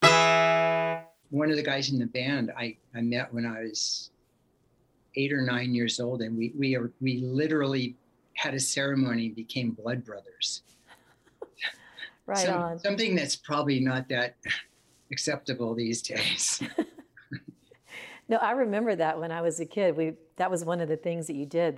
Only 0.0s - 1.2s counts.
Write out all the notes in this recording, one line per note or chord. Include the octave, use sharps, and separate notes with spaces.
E3 G#4 E5